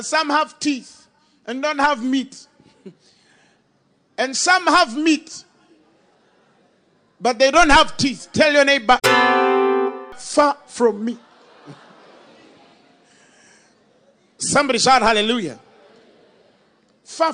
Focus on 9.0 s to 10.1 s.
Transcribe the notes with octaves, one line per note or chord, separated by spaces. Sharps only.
B3 C4 G4 A4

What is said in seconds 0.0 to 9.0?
some have teeth and don't have meat, and some have meat but they don't have teeth. Tell your neighbor,